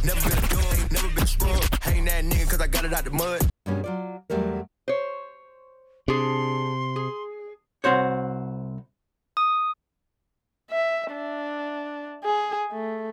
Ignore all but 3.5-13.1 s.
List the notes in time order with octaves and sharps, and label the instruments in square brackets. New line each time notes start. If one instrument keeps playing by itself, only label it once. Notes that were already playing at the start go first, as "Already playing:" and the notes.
[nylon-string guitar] G2 B2 G3 A#3 C#4 G#4
F#3 F4 D5
E2 F#3 G3 A3 A#4
[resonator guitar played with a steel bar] C5 C#5
[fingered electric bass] C3 [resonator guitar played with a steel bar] D4 G#4 [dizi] C6
[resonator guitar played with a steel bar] G#4
[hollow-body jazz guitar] C2 C4 F#4 C5 C#5
[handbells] D#6
[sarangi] E5
D4
G#4
A3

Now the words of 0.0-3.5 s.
Never been a dog, never been a scrub. Ain't that nigga cause I got it out the mud.